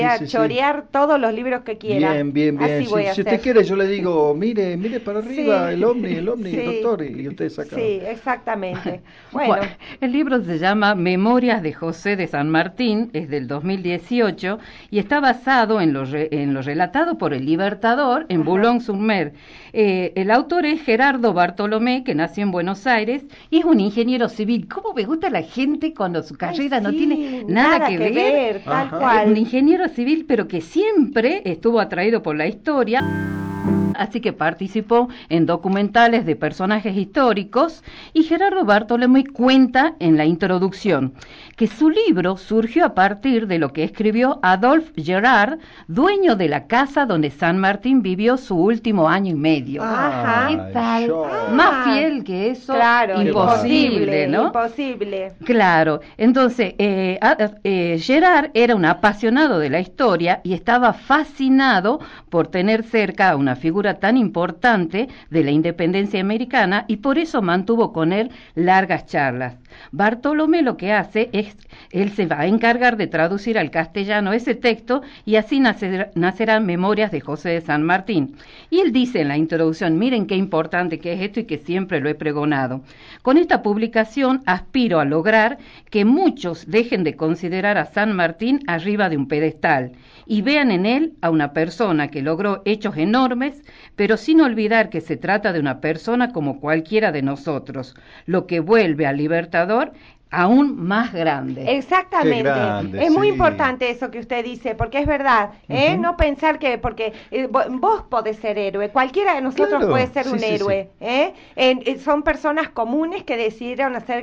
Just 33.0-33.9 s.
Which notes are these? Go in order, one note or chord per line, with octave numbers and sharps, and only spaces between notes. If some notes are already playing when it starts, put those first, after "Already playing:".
Already playing: G2 E3 G3 G6
G2 E3 G3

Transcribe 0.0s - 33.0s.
Sí, a sí, sí. chorear todos los libros que quiera. Bien, bien, bien. Así Si, voy a si hacer. usted quiere, yo le digo, mire, mire para arriba, Sí. el ovni, el ovni, Sí. doctor, y, y usted saca. Sí, exactamente. Bueno, Bueno, el libro se llama Memorias de José de San Martín, es del 2018 y está basado en lo, re- en lo relatado por el Libertador en Boulogne-sur-Mer. Eh, el autor es Gerardo Bartolomé, que nació en Buenos Aires y es un ingeniero civil. ¿Cómo me gusta la gente cuando su carrera ay, no sí, tiene nada, que, ver? tal Ajá. cual. Un ingeniero civil, pero que siempre estuvo atraído por la historia,